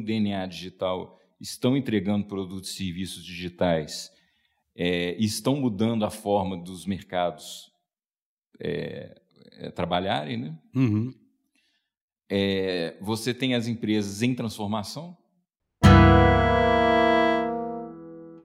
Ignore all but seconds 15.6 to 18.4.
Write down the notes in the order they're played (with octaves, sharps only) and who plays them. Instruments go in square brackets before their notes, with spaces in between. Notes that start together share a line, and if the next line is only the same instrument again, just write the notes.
[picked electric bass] C#2 G2 [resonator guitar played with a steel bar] E3 G#3 B3 [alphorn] A#3 [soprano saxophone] E4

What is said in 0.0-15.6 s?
o DNA digital, estão entregando produtos e serviços digitais, é, e estão mudando a forma dos mercados é, é, trabalharem, né? Uhum. É, você tem as empresas em transformação,